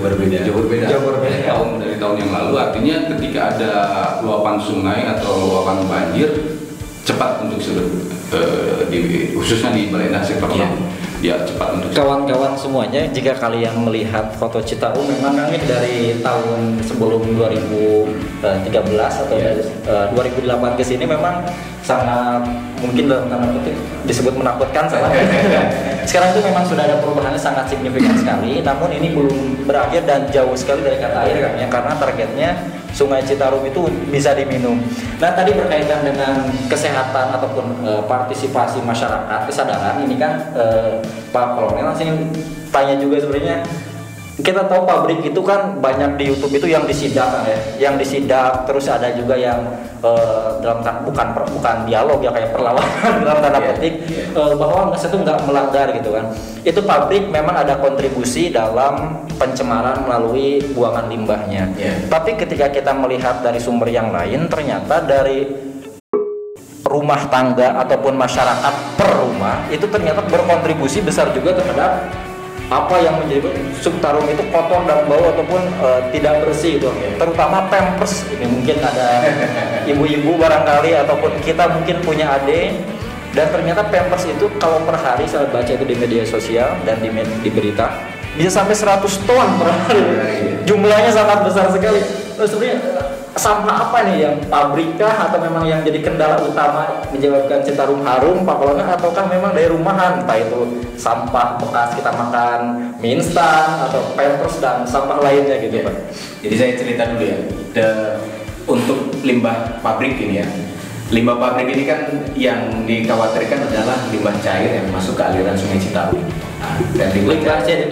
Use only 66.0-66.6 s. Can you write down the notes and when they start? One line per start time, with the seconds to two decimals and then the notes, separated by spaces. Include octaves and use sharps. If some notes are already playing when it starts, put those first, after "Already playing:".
66.13 G#4